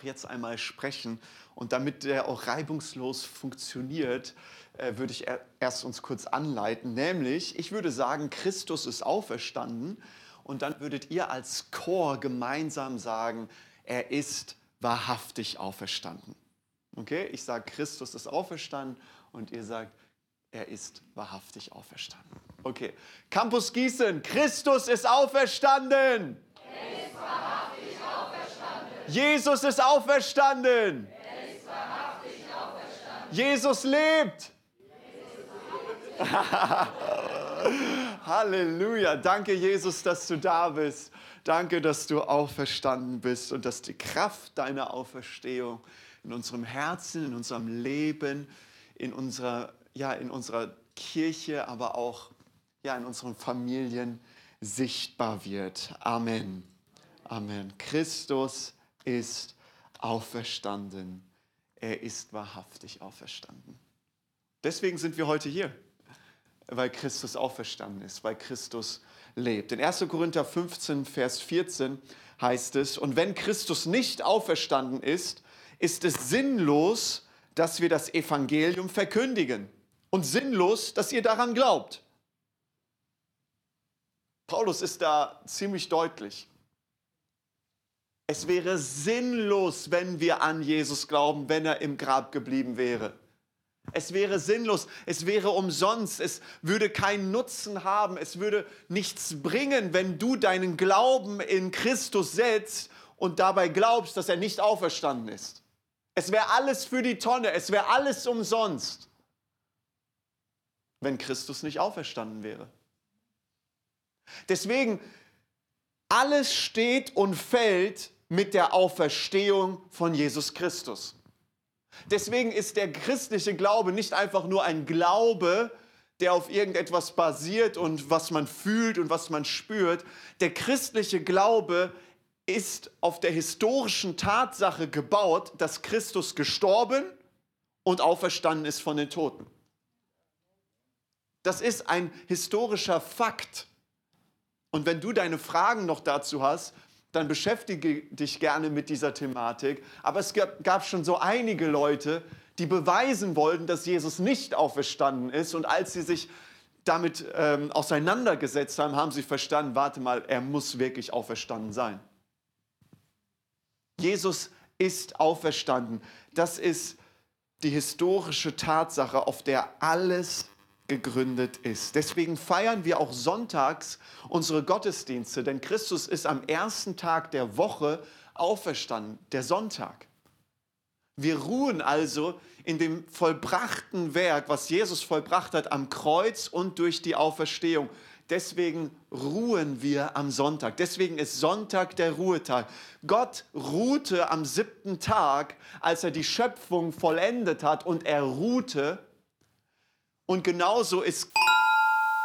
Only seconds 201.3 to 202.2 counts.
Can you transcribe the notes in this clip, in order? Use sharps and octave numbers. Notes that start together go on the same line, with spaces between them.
A5
B5
F6